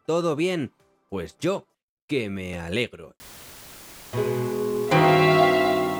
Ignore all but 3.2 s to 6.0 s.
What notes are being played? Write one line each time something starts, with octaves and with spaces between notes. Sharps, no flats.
B2 G#3
G2 D#3 C4 F#4 B4 C5 E5 F5